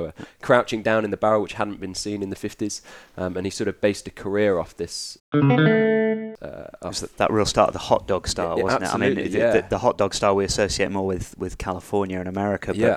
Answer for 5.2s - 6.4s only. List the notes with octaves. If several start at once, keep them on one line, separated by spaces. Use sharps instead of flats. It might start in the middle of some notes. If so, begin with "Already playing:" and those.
D3
C#3
B3
D#3
A3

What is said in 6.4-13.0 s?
Uh, off that, that real start of the hot dog style, Yeah, wasn't it? I mean, absolutely, the, yeah. the, the hot dog style we associate more with, with California and America, but, Yeah.